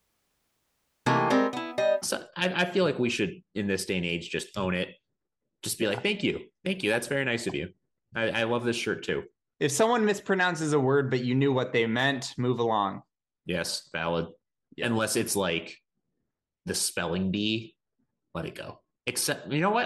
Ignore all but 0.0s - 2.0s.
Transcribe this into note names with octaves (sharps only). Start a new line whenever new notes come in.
C3 E3 A3 A#3 D#4 G4
G3 G#3 C4 A#4
B3 E4
G3 D#5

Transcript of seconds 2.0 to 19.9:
So I, I feel like we should, in this day and age, just own it. Just be like, thank you, thank you. That's very nice of you. I, I love this shirt too. If someone mispronounces a word but you knew what they meant, move along. Yes, valid. Unless it's like the spelling bee, let it go. Except, you know what?